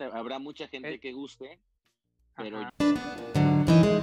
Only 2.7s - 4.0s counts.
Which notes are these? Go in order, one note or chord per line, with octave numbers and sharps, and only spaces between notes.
D4 B4
B3
A#2
G#2 D3 F#3
F#2 E3 D#4
G#3